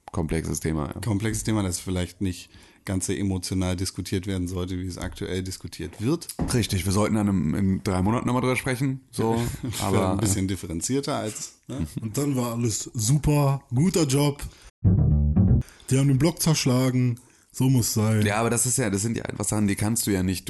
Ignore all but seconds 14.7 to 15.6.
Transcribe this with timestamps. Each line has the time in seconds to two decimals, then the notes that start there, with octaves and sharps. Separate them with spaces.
14.84 G1 G2 C#3 F3
14.97 D#1 D3
15.11 D2
15.36 F#2 A2
15.47 F1 C2 A#2